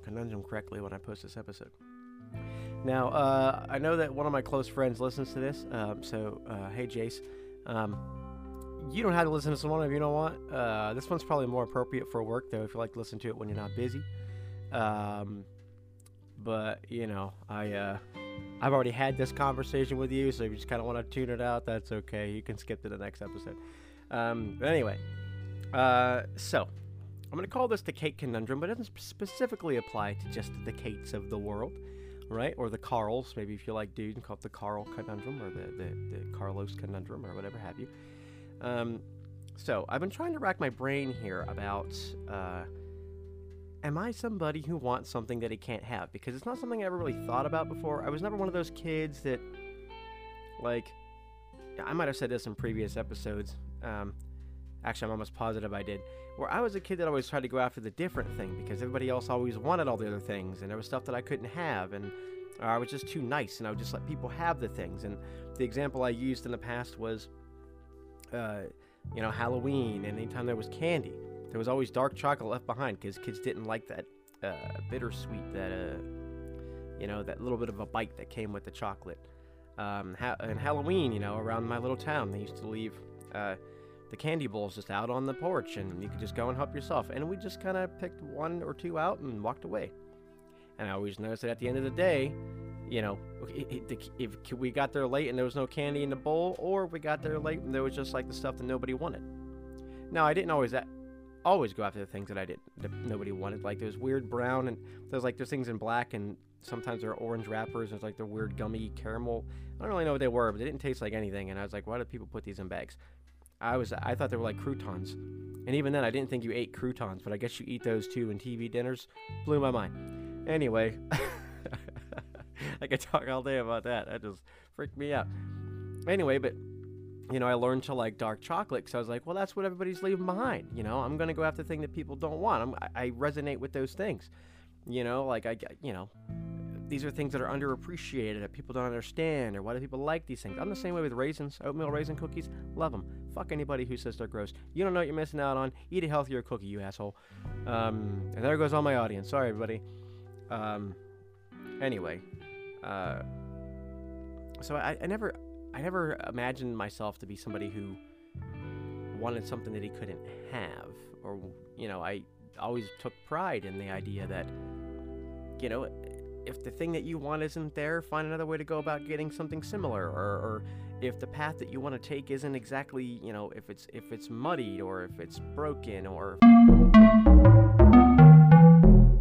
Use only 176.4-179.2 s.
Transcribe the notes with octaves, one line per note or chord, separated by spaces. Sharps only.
A#3
D1
A3
B1
A2
C#2
B3
D#3
E3
E1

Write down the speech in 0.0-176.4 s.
conundrum correctly when I post this episode. Now, uh, I know that one of my close friends listens to this, um, so uh, hey, Jace. Um, you don't have to listen to this one if you don't want. Uh, this one's probably more appropriate for work, though, if you like to listen to it when you're not busy. Um, but you know, I uh, I've already had this conversation with you, so if you just kind of want to tune it out, that's okay. You can skip to the next episode. Um, but anyway, uh, so I'm going to call this the Kate conundrum, but it doesn't specifically apply to just the Kates of the world, right? Or the Carls. Maybe if you like dude, you call it the Carl conundrum or the, the, the Carlos conundrum or whatever have you. Um, so I've been trying to rack my brain here about. Uh, am I somebody who wants something that he can't have? Because it's not something I ever really thought about before. I was never one of those kids that, like, I might have said this in previous episodes. Um, actually, I'm almost positive I did. Where I was a kid that always tried to go after the different thing because everybody else always wanted all the other things, and there was stuff that I couldn't have, and I was just too nice, and I would just let people have the things. And the example I used in the past was, uh, you know, Halloween, and anytime there was candy there was always dark chocolate left behind because kids didn't like that uh, bittersweet, that uh, you know, that little bit of a bite that came with the chocolate. Um, ha- and Halloween, you know, around my little town, they used to leave uh, the candy bowls just out on the porch, and you could just go and help yourself. And we just kind of picked one or two out and walked away. And I always noticed that at the end of the day, you know, if we got there late and there was no candy in the bowl, or we got there late and there was just like the stuff that nobody wanted. Now, I didn't always always go after the things that I didn't that nobody wanted. Like those weird brown and there's like there's things in black and sometimes there are orange wrappers. There's like the weird gummy caramel. I don't really know what they were, but they didn't taste like anything. And I was like, why do people put these in bags? I was I thought they were like croutons. And even then I didn't think you ate croutons, but I guess you eat those too in TV dinners. Blew my mind. Anyway, I could talk all day about that. That just freaked me out. Anyway, but you know, I learned to like dark chocolate because I was like, well, that's what everybody's leaving behind. You know, I'm going to go after the thing that people don't want. I, I resonate with those things. You know, like I, you know, these are things that are underappreciated that people don't understand, or why do people like these things? I'm the same way with raisins, oatmeal raisin cookies. Love them. Fuck anybody who says they're gross. You don't know what you're missing out on. Eat a healthier cookie, you asshole. Um, and there goes all my audience. Sorry, everybody. Um, anyway, uh, so I, I never I never imagined myself to be somebody who wanted something that he couldn't have. Or, you know, I always took pride in the idea that, you know, if the thing that you want isn't there, find another way to go about getting something similar. Or, or if the path that you want to take isn't exactly, you know, if it's if it's muddied or if it's broken or